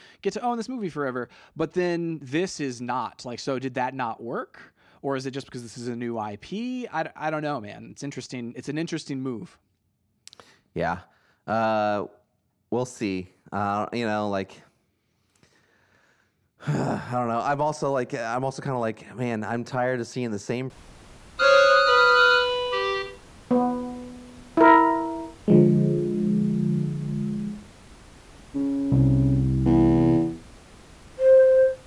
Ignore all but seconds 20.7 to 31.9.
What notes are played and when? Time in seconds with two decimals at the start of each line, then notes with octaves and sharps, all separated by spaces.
21.39 C5 C#5 D#6 F6 F#6
21.87 B4
22.72 G4
23.51 B3
24.57 E4 A#4
25.48 D3 F3 G#3
28.54 C#3
28.92 C2
29.66 E2
31.19 C5